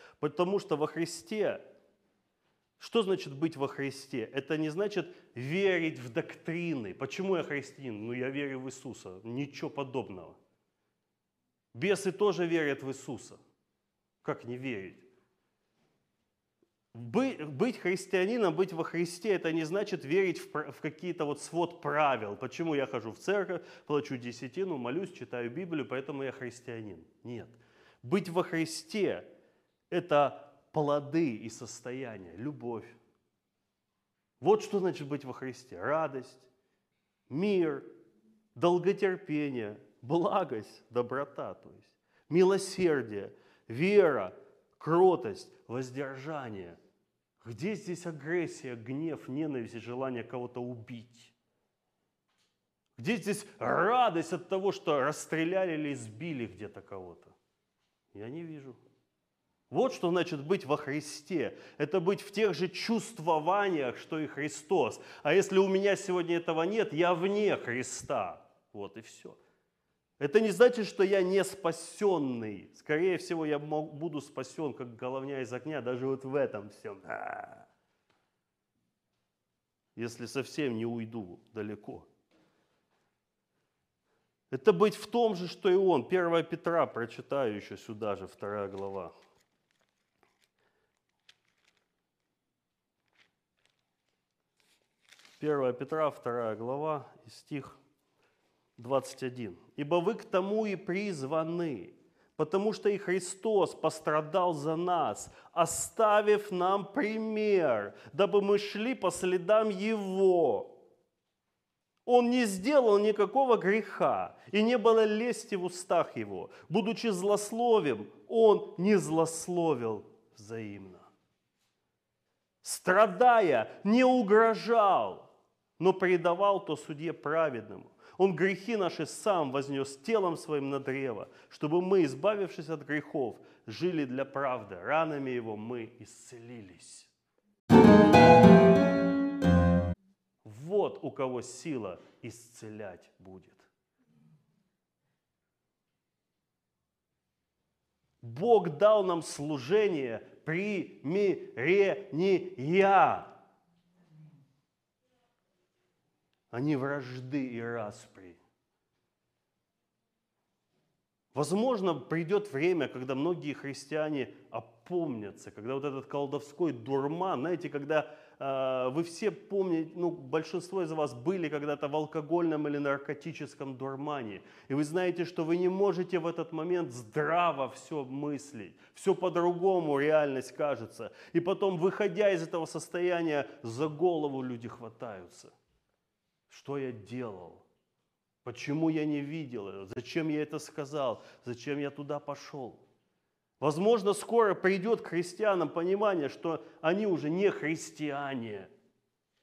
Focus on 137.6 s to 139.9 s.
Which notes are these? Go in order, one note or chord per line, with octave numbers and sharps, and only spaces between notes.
A#2 D#3 A#3 C4 F#4 A4
G#3 D#4
E2 A#2 B4 E5 F5 G#5
F3 A3 G4
C#4
F2 C5